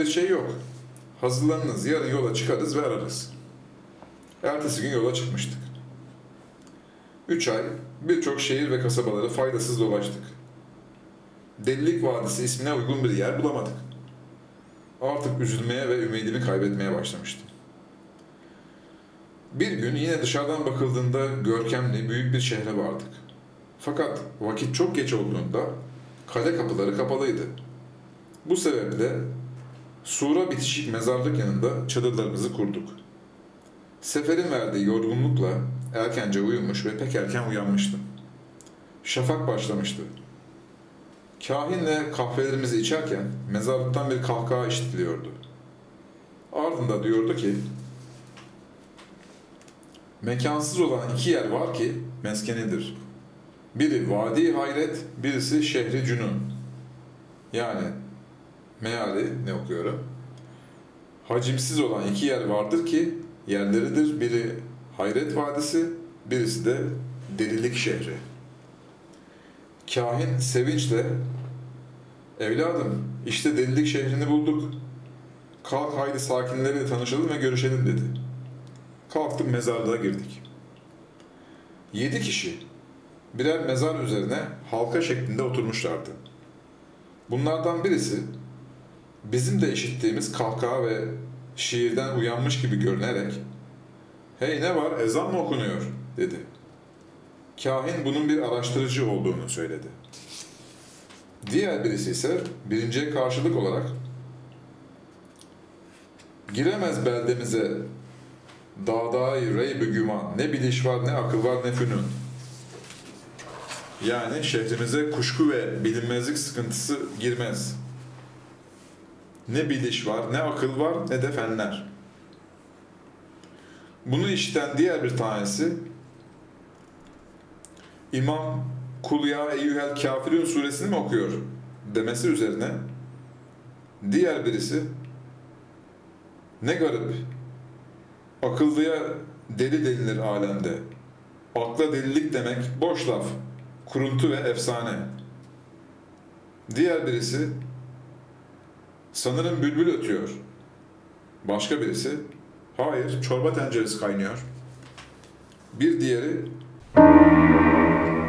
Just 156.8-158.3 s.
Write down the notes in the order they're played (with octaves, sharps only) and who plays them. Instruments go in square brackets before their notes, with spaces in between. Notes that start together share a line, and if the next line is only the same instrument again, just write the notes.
[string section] E2 [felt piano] D4 D#4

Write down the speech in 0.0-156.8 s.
bir şey yok. Hazırlanınız, yarın yola çıkarız ve ararız. Ertesi gün yola çıkmıştık. Üç ay birçok şehir ve kasabaları faydasız dolaştık. Delilik Vadisi ismine uygun bir yer bulamadık. Artık üzülmeye ve ümidimi kaybetmeye başlamıştım. Bir gün yine dışarıdan bakıldığında görkemli büyük bir şehre vardık. Fakat vakit çok geç olduğunda kale kapıları kapalıydı. Bu sebeple Sura bitişik mezarlık yanında çadırlarımızı kurduk. Seferin verdiği yorgunlukla erkence uyumuş ve pek erken uyanmıştım. Şafak başlamıştı. Kahinle kahvelerimizi içerken mezarlıktan bir kahkaha işitiliyordu. Ardında diyordu ki, Mekansız olan iki yer var ki meskenidir. Biri Vadi Hayret, birisi Şehri Cünun. Yani meali ne okuyorum? Hacimsiz olan iki yer vardır ki yerleridir. Biri Hayret Vadisi, birisi de Delilik Şehri. Kahin sevinçle Evladım işte Delilik Şehrini bulduk. Kalk haydi sakinleriyle tanışalım ve görüşelim dedi. Kalktık mezarlığa girdik. Yedi kişi birer mezar üzerine halka şeklinde oturmuşlardı. Bunlardan birisi bizim de işittiğimiz kahkaha ve şiirden uyanmış gibi görünerek ''Hey ne var ezan mı okunuyor?'' dedi. Kahin bunun bir araştırıcı olduğunu söyledi. Diğer birisi ise birinciye karşılık olarak ''Giremez beldemize dağdayı rey güman, ne biliş var ne akıl var ne fünun.'' Yani şehrimize kuşku ve bilinmezlik sıkıntısı girmez. Ne biliş var, ne akıl var, ne de fenler. Bunu işiten diğer bir tanesi İmam Kul ya eyyühel kafirun suresini mi okuyor demesi üzerine diğer birisi ne garip akıllıya deli denilir alemde akla delilik demek boş laf kuruntu ve efsane diğer birisi sanırım bülbül ötüyor başka birisi hayır çorba tenceresi kaynıyor bir diğeri